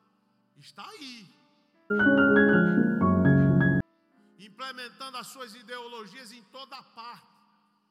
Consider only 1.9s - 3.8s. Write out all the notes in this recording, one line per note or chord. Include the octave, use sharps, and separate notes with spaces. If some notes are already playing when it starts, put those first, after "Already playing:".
Already playing: G#3 F6
F#6
C#4
F6
G#3
G#6
F#6
F3 F6
A#3
F#2 C#6
C#2 G#6
F3
G#6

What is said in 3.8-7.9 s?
implementando as suas ideologias em toda parte,